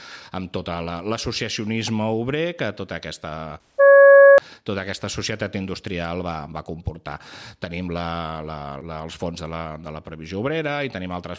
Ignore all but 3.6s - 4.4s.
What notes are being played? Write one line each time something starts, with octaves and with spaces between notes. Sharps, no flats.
C#5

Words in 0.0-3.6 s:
amb tot l'associacionisme obrer que tota aquesta,